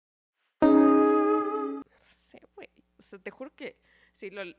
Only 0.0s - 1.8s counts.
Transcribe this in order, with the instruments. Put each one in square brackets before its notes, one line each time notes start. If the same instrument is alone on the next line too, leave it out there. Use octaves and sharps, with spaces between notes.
[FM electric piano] C#4 [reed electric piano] D#4 [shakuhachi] G#4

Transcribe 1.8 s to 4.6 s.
sé, güey. O sea, te juro que si lo,